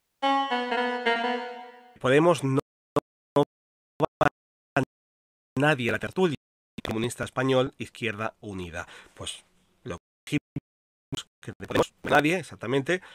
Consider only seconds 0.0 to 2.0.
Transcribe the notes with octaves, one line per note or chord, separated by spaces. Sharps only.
C#4
B3
A#3
B3
A#3
A#3
B3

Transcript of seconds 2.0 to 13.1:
Podemos no, nadie a la tertulia comunista español Izquierda Unida. Pues lo que de Podemos nadie exactamente,